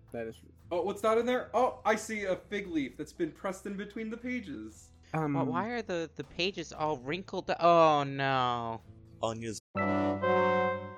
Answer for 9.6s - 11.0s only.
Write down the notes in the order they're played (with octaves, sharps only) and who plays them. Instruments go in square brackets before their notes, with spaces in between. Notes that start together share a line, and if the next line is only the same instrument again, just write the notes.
[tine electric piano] G2 E6 B6 [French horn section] E3 F#3 D4
[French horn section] F#3 [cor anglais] C5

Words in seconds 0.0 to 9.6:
That is. oh, what's that in there? Oh, I see a fig leaf that's been pressed in between the pages. Um, But why are the the pages all wrinkled? Oh no. Anya's